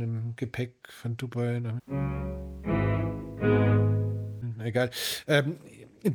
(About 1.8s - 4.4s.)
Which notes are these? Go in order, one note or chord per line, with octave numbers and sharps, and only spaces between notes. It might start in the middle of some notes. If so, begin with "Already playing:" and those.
C#2 C#3 F#3
G#1 G#2 E3
G#1 G#2 G#3 B3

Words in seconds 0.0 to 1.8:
im Gepäck von Dubai,